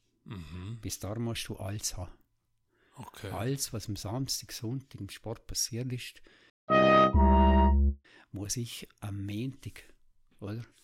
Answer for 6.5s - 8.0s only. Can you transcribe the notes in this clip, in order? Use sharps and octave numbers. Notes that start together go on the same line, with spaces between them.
C2 B2 D#5
C#2 G3 E4 A#5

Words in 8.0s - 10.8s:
muss ich am Montag, oder?